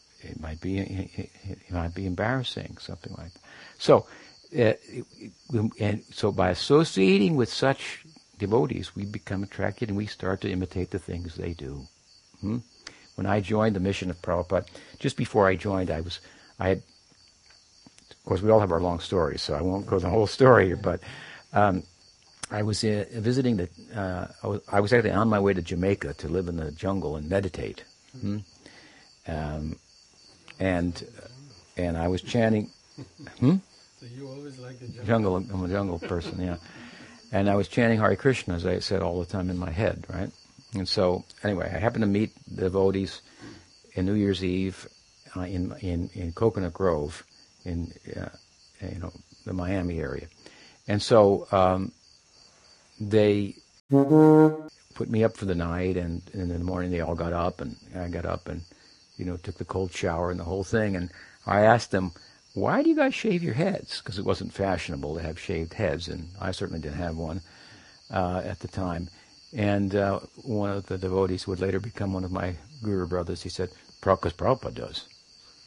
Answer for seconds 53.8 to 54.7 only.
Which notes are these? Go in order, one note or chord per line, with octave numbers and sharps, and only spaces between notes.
C#3
D#3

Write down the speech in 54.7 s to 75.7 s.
put me up for the night, and, and, in the morning they all got up, and I got up and, you know, took the cold shower and the whole thing. And I asked them, why do you guys shave your heads? Because it wasn't fashionable to have shaved heads, and I certainly didn't have one uh, at the time. And uh, one of the devotees would later become one of my guru brothers. He said, because Prabhupada does.